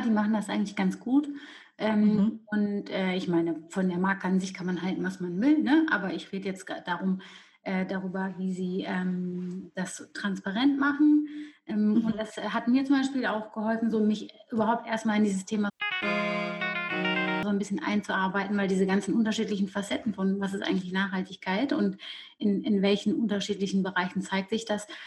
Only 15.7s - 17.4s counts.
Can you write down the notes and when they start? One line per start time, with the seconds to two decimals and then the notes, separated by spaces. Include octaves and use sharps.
15.81 G#4
15.92 F#4
16.02 F3 G#3 F4
16.61 F#4
16.75 F4
16.90 D#3 F#3 F#4
17.05 A#4
17.16 C5
17.28 A#4